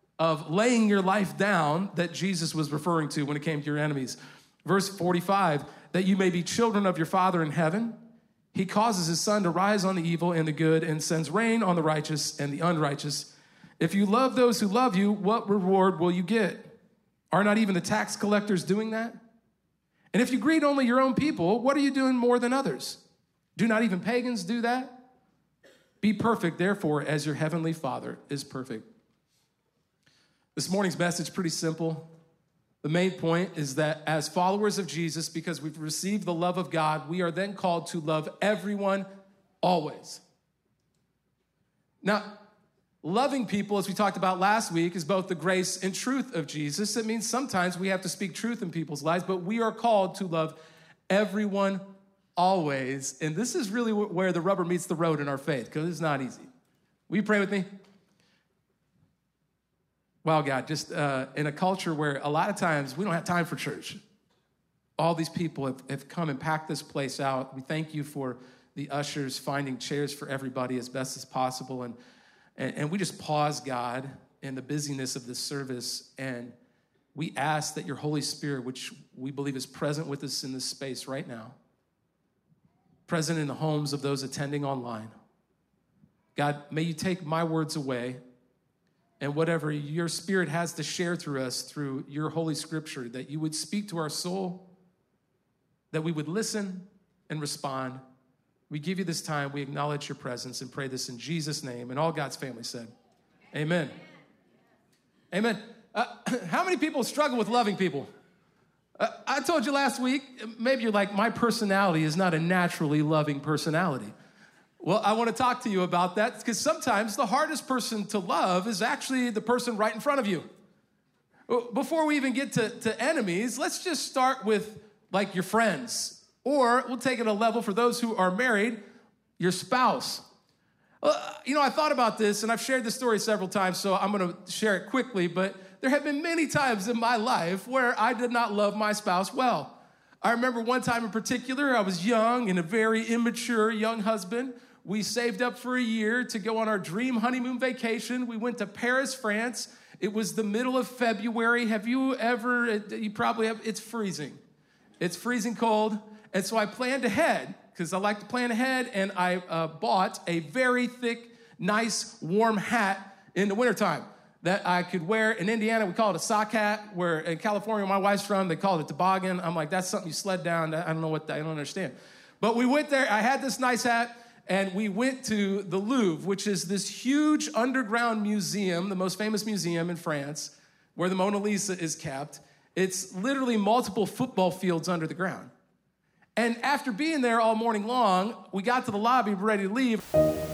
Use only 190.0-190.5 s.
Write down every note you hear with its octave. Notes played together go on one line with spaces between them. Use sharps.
D#2 D#5